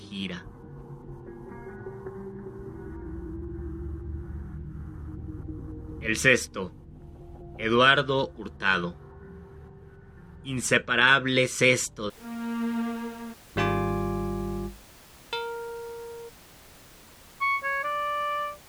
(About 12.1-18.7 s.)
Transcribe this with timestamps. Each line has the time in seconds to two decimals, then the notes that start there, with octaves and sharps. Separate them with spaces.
12.20 A#3
13.56 G#1 G3 F4 G#5 D6
15.33 A#4
17.41 C#6
17.63 C#5
17.84 D5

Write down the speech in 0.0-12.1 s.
gira. El sexto, Eduardo Hurtado. Inseparable cesto